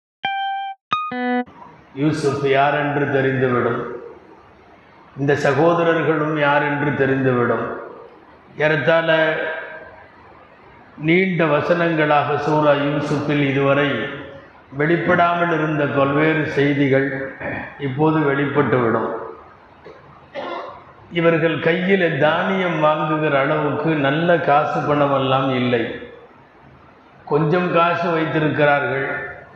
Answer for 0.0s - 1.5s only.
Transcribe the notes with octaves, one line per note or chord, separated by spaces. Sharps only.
G5
D#6
B3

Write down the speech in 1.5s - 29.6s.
யூசுப் யார் என்று தெரிந்துவிடும்? இந்த சகோதரர்களும் யார் என்று தெரிந்துவிடும்? ஏறத்தாழ நீண்ட வசனங்களாக சூரா யூசுப்பில் இதுவரை வெளிப்படாமல் இருந்த பல்வேறு செய்திகள் இப்போது வெளிப்பட்டுவிடும். இவர்கள் கையில் தானியம் வாங்குகிற அளவுக்கு நல்ல காசு பணமெல்லாம் இல்லை. கொஞ்சம் காசு வைத்திருக்கிறார்கள்.